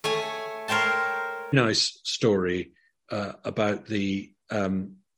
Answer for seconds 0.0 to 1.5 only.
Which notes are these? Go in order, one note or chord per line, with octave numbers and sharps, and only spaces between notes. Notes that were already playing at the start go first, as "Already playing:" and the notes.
A3 C#5 G#5
A#4 C5 C#5 G5 A5